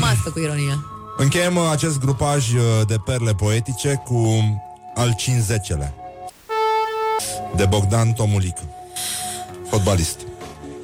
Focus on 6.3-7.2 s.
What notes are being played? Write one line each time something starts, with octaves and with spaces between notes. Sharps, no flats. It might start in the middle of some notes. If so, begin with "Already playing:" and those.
A4
A4